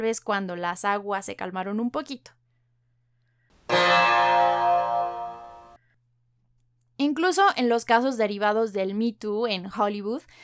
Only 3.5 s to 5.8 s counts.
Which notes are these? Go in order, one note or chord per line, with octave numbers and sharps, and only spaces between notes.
A#2 F3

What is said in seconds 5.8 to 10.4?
Incluso en los casos derivados del Me Too en Hollywood,